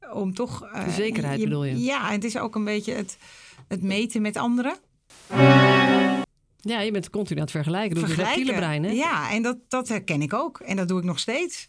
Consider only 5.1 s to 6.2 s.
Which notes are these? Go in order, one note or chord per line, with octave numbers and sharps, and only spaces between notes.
C3 G3 C#4 F#4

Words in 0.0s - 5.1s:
Om toch. eh, De zekerheid bedoel je? Ja, en het is ook een beetje het, het meten met anderen.